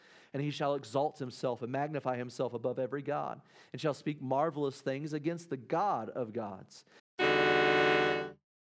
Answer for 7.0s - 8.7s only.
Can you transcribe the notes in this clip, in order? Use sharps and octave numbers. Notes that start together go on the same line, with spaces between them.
E2 D3 G3 D#4 F#4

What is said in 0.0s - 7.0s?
And he shall exalt himself and magnify himself above every God, and shall speak marvelous things against the God of gods,